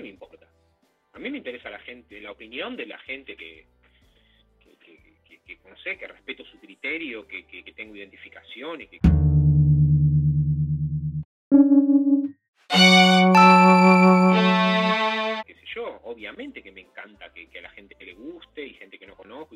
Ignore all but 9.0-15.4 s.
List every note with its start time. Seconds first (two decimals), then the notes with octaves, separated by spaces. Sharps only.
9.04 D#2 D3
11.52 C#4 D4
12.74 F#3 F#5 D6
13.35 A5 E6 D7
14.32 A3